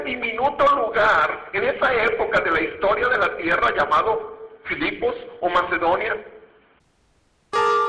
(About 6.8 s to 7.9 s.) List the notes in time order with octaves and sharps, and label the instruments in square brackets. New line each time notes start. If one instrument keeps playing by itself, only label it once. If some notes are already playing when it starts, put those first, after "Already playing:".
[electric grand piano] G#4 A#4 A5 [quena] D6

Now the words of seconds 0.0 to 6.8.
diminuto lugar, en esa época de la historia de la tierra llamado Filipos o Macedonia.